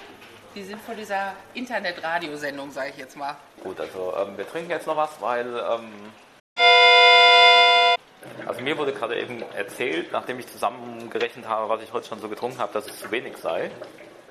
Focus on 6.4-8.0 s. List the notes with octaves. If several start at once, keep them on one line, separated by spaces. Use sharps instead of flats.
B4 F5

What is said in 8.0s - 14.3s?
also mir wurde gerade eben erzählt, nachdem ich zusammengerechnet habe, was ich heute schon so getrunken habe, dass es zu wenig sei.